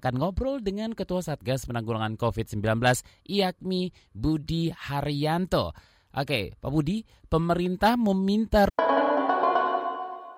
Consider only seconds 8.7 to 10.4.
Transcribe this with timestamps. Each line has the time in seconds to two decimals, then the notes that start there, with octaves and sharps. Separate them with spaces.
8.79 E4
8.89 C#4
8.97 D4
9.17 G4
9.29 F#4
9.43 F4
9.55 F#4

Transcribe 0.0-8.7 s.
akan ngobrol dengan Ketua Satgas Penanggulangan COVID-19 IAKMI Budi Haryanto. Oke, Pak Budi, pemerintah meminta